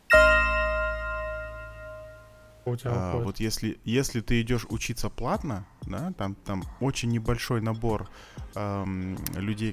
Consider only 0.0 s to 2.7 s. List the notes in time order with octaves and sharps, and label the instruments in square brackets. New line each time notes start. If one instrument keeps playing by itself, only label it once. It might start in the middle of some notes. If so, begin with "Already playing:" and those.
[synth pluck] A1 D#5 C6 F6 A#6 E7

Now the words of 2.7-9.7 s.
у тебя а, Вот если, если ты идешь учиться платно, да, там, там очень небольшой набор эм, людей,